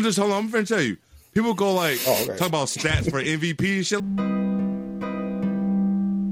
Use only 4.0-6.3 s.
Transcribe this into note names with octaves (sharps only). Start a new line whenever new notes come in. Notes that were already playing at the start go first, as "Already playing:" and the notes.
Already playing: G3
C4 E4 B4 D#5
G3
C4 E4 B4 D#5
G3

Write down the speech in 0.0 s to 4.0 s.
me just hold on. I'm gonna tell you. People go like Oh, okay. talk about stats for MVP and shit